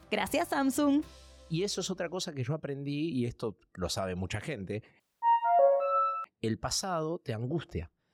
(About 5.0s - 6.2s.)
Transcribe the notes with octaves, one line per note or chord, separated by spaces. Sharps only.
A#5
F5
C#5
E6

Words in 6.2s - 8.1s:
el pasado te angustia